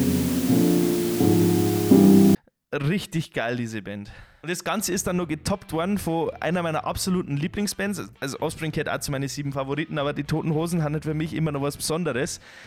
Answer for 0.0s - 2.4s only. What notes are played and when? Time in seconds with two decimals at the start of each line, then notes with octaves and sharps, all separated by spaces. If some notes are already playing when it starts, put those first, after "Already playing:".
Already playing: F2 C#3 F#3 B3
0.48 A#2 F3 A3 D4
1.20 G#2 F3 G#3
1.91 G2 E3 G3